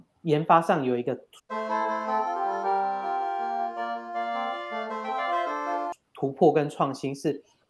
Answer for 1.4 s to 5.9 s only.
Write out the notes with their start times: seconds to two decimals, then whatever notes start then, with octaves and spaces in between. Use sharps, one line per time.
1.50 A3 C5 E5
1.69 E4 A4 C5
1.88 A3 A4 C5
2.07 C4 A4
2.21 A4
2.26 F4
2.35 G4
2.45 G3 A4
2.63 G3 G4 A#4
2.82 C4
3.02 F4
3.20 F4
3.39 A#3
3.58 F4
3.76 A#3 A#4 D5
3.96 F4
4.14 A#3 D5 F5
4.34 C4
4.52 F4
4.71 A3
4.90 A3 C5 E5
5.04 C4 E5 G5
5.14 G5
5.17 D5 F5
5.28 F4 C5 E5
5.46 D4 A4 C5
5.66 F4